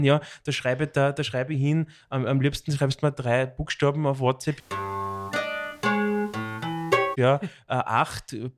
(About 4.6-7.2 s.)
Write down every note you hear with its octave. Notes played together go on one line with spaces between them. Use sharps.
G2
D4 D#5
G#3 C#5
A2
E3
G4 C#5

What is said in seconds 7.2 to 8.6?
Ja, äh, 8.